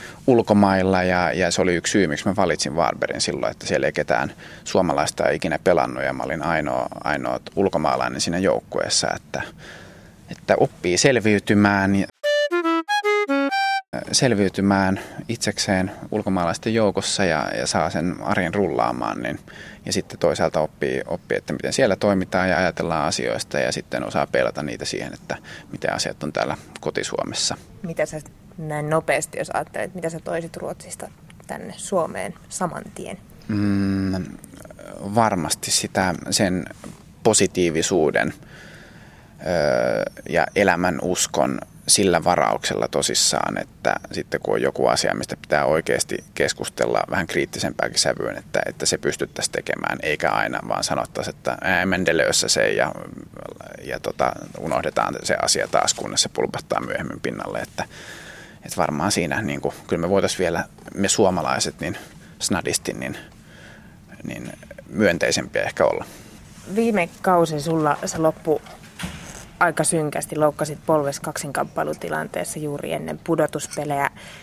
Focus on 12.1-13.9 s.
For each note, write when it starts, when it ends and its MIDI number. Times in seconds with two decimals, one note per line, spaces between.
12.24 12.46 74
12.51 12.63 65
12.63 12.79 64
12.88 12.99 80
13.04 13.23 68
13.28 13.50 61
13.50 13.77 79